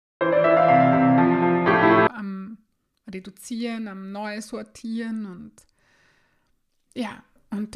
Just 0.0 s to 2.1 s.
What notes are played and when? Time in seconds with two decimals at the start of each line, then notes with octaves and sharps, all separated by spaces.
0.21 E3 C5
0.32 D5
0.44 E3 E5
0.57 F5
0.68 C3 F5
0.93 C3
1.18 F3
1.42 F3
1.66 A2 G4
1.83 E4
1.90 A2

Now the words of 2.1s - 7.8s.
am Reduzieren, am Neu sortieren und ja, und